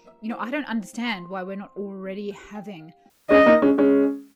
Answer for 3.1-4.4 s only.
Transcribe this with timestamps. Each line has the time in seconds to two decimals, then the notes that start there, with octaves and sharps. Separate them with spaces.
3.30 G#3 C#4 D#5
3.46 A#3 D#4
3.62 G#3 C#4
3.78 G#3 C#4